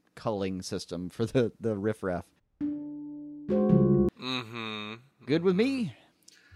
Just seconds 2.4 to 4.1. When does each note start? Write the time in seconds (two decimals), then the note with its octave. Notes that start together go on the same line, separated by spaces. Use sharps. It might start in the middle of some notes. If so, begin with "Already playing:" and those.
2.61 D4
3.49 G#3 F#4 C5
3.69 C#2 F3 G3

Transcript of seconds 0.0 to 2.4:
culling system for the the riffraff.